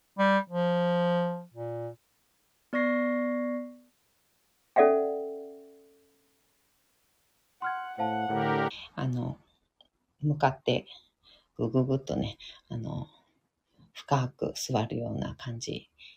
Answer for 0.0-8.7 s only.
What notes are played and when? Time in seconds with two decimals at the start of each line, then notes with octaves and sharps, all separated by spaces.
0.19 G3
0.50 F3
1.54 A#2
2.73 B3 D5 C#6 A#6 C7
4.76 C#4 A4 D5 E5 F#5 G5
7.62 F#5 C6 F6 G#6
7.98 A2 C5 F5 F#5 A5
8.29 A2 D3 G4 A#4